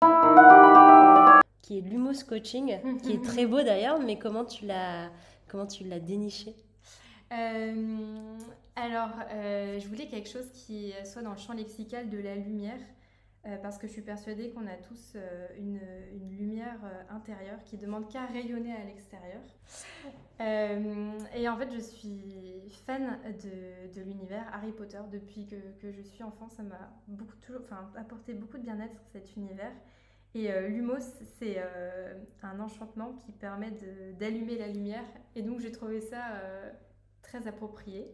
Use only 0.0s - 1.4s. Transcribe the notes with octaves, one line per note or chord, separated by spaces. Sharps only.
E4
D#3
F#5
G4
B5
G4
E5
F#3
D5
C#5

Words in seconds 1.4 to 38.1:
qui est Lumos Coaching, qui est très beau d'ailleurs, mais comment tu l'as comment tu l'as déniché? Euh, alors, euh, je voulais quelque chose qui soit dans le champ lexical de la lumière. Euh, parce que je suis persuadée qu'on a tous euh, une, lumière euh, intérieure qui demande qu'à rayonner à l'extérieur. et en fait, je suis fan de, l'univers Harry Potter depuis que, je suis enfant. Ça m'a beaucoup toujours, enfin, apporté beaucoup de bien-être cet univers. Et l'humos, c'est un enchantement qui permet d'allumer la lumière. Et donc, j'ai trouvé ça très approprié.